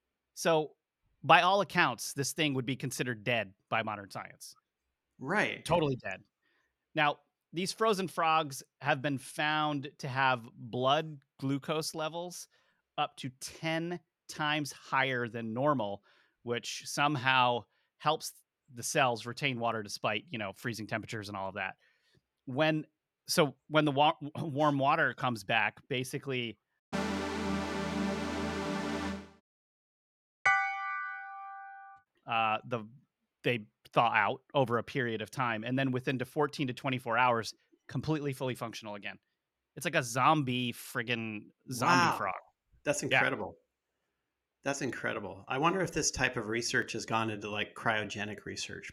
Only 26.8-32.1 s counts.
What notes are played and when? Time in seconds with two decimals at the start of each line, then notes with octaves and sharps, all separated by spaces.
26.92 E2 G3 A3 D4
30.46 G5 D6 F#6 B6 C#7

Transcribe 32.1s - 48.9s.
uh, the they thaw out over a period of time, and then within to 14 to 24 hours, completely fully functional again. It's like a zombie friggin' zombie Wow. frog. That's incredible. That's incredible. I wonder if this type of research has gone into like cryogenic research.